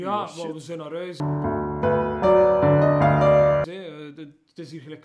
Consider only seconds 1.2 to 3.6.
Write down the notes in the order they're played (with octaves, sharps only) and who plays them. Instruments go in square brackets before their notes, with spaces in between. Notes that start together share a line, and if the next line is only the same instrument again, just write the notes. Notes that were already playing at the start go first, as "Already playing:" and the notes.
Already playing: [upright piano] D2 D3 F#3
D2
[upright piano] D2 [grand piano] B4
[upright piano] F#3 [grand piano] D5
[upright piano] D3 [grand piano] D5
[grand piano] D#5
[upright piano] D2 [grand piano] F5
[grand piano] D5